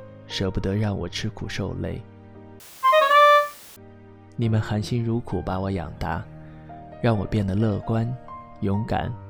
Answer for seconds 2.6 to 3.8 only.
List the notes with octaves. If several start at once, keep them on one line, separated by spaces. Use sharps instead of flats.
C6
D#5
C#5
D5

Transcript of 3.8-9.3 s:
你们含辛茹苦把我养大，让我变得乐观、勇敢、